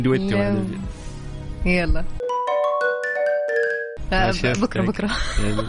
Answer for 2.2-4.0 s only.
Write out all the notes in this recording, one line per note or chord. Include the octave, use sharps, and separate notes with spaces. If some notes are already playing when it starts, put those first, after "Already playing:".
Already playing: B4
B5
D5 F#5 C6
C#6
B4 F#6
A6
D5 F#5
G6
A#4 A6
G#6
G6
G#6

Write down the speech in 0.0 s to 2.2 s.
دويتو. يلا.